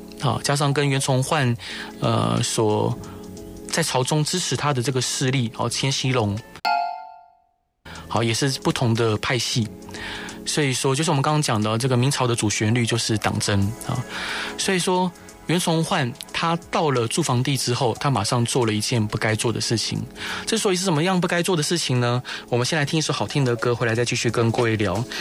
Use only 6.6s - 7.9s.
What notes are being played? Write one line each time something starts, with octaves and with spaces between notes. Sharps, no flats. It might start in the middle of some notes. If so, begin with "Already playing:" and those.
F5 F#5 G#5 A5 F6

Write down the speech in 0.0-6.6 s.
啊，加上跟袁崇焕呃所在朝中支持他的这个势力哦，钱锡龙